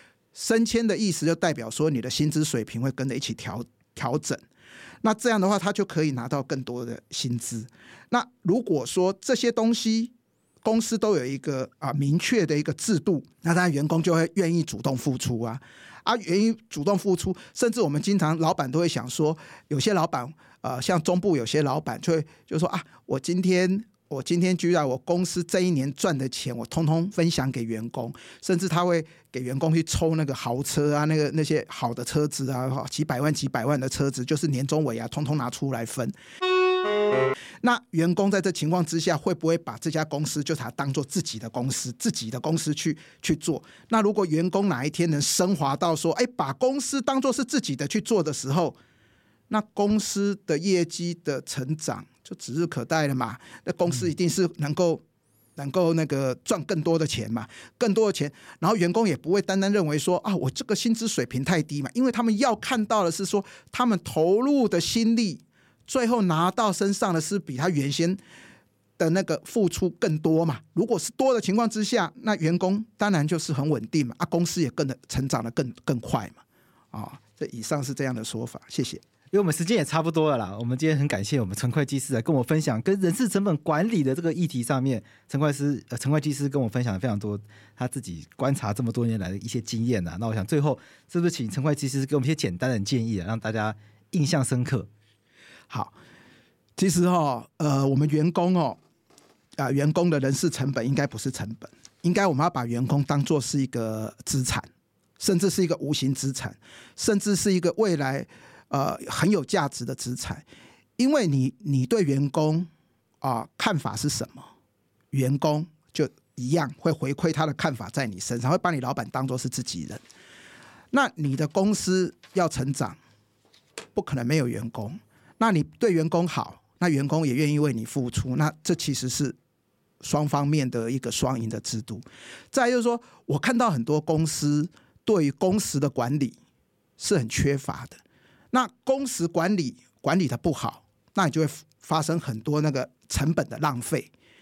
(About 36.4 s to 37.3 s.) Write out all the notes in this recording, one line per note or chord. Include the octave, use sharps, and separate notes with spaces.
F#4
G#3
C3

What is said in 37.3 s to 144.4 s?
那员工在这情况之下，会不会把这家公司就他当做自己的公司，自己的公司去去做？那如果员工哪一天能升华到说，哎，把公司当做是自己的去做的时候，那公司的业绩的成长。就指日可待了嘛？那公司一定是能够能够那个赚更多的钱嘛，更多的钱，然后员工也不会单单认为说啊，我这个薪资水平太低嘛，因为他们要看到的是说，他们投入的心力，最后拿到身上的是比他原先的那个付出更多嘛。如果是多的情况之下，那员工当然就是很稳定嘛，啊，公司也更的成长的更更快嘛。啊，这以上是这样的说法，谢谢。因为我们时间也差不多了啦，我们今天很感谢我们陈会计师来跟我分享跟人事成本管理的这个议题上面，陈会师呃陈会计师跟我分享了非常多他自己观察这么多年来的一些经验呐。那我想最后是不是请陈会计师给我们一些简单的建议啊，让大家印象深刻？好，其实哦，呃，我们员工哦，啊、员工的人事成本应该不是成本，应该我们要把员工当做是一个资产，甚至是一个无形资产，甚至是一个未来。呃，很有价值的资产，因为你你对员工啊、看法是什么，员工就一样会回馈他的看法在你身上，会把你老板当做是自己人。那你的公司要成长，不可能没有员工。那你对员工好，那员工也愿意为你付出，那这其实是双方面的一个双赢的制度。再就是说，我看到很多公司对于工时的管理是很缺乏的。那工时管理管理的不好，那你就会发生很多那个成本的浪费。